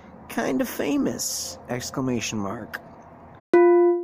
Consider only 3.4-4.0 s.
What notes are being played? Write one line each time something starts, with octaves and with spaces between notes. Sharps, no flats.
F4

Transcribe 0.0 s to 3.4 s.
kind of famous! Exclamation mark.